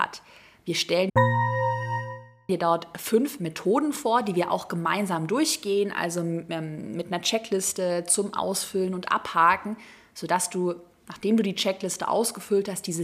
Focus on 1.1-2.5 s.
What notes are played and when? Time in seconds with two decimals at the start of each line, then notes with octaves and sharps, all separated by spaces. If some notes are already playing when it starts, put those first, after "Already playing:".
1.16 A#2 C5 A#5 B5 A#6